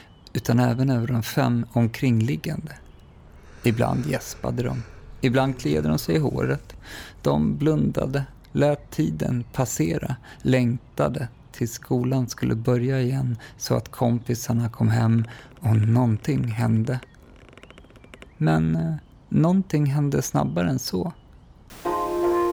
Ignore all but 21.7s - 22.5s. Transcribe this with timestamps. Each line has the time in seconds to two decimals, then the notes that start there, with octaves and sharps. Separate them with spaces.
21.85 F3 G#3 D#4 C5 D#5
22.22 F3 A#3 F4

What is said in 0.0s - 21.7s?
utan även över de fem omkringliggande. Ibland gäspade de, ibland kliade de sig i håret. De blundade, lät tiden passera, längtade tills skolan skulle börja igen så att kompisarna kom hem och någonting hände. Men eh, någonting hände snabbare än så.